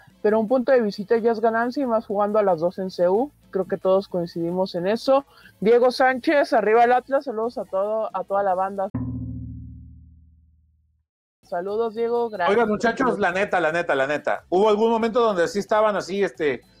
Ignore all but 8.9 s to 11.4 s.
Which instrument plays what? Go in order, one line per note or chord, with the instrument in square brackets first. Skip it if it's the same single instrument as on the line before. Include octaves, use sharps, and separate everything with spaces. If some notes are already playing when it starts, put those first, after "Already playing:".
[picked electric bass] D#1 A#1 B3 C4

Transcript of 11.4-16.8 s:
Saludos, Diego. Gracias. Oigan, muchachos, la neta, la neta, la neta. Hubo algún momento donde sí estaban así, este,